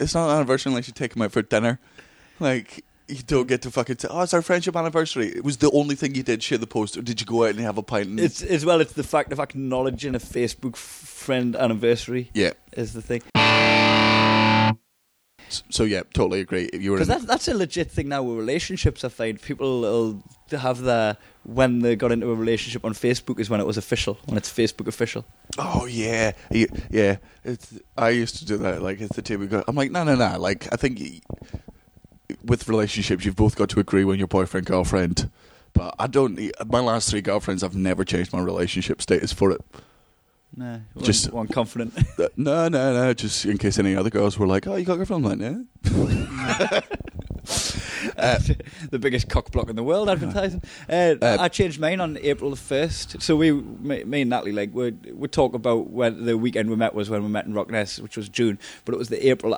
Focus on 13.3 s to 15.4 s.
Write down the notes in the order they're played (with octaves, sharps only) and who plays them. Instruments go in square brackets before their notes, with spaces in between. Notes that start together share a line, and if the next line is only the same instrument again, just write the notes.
[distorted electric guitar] A2 D4